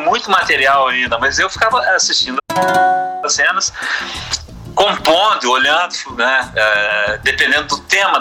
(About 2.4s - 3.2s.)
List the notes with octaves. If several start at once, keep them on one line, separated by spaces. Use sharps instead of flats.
E4
F#3
F#4
F4
F#4